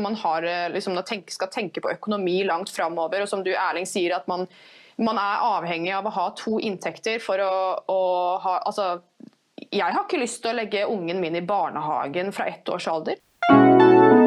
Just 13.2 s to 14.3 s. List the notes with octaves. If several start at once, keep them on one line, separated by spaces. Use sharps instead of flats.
F5
B2 G#3 C#4 E4 F#4 F#5
A4 A5
B3 D#4